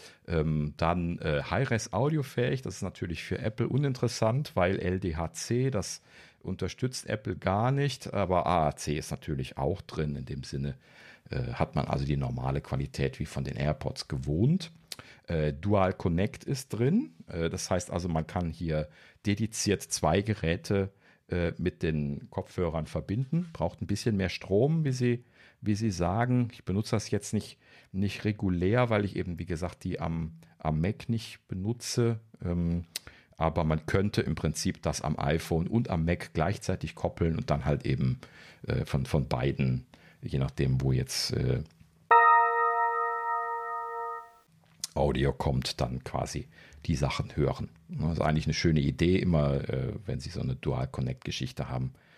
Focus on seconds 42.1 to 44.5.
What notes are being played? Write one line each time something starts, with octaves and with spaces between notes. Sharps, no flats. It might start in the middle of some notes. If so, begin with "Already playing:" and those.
A#4 F5 A#5 D#6 E6 A#6